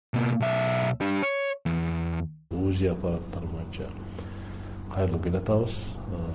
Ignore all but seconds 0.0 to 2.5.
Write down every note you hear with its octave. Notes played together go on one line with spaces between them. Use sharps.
B2 A#3
B1 E5
D4 G4
C#5
E2